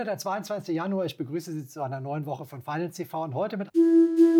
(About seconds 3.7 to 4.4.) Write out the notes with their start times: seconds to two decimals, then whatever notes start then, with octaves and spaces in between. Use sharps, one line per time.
3.75 E4
4.17 E4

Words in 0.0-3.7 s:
der 22. Januar. Ich begrüße Sie zu einer neuen Woche von Finance TV und heute mit